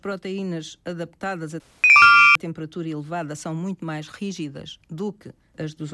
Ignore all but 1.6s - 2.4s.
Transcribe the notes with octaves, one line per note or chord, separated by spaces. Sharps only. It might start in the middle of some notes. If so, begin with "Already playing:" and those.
D#7
D7
D6
F6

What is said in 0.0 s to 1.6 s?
proteínas adaptadas a